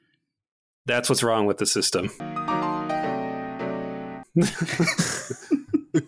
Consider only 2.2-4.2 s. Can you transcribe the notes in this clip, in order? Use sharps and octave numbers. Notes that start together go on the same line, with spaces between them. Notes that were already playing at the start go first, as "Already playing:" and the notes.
Already playing: D#3 F#3 A#3
D#6
D#3 F#3 A#3 D#4 A#5 D6
A5 C6
D#5 G5
C3 F#3 A3 D4
C3 F#3 A3 D4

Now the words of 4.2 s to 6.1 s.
this